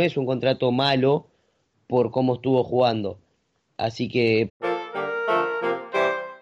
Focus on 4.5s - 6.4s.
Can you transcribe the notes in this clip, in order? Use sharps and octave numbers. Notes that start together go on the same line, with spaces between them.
A#2 F3 A#3 A4
D3 G3 A#3 A#4
D3 F3 A3
C3 F3 A#3
C3 E3 G3 C5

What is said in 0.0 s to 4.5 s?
es un contrato malo por cómo estuvo jugando. Así que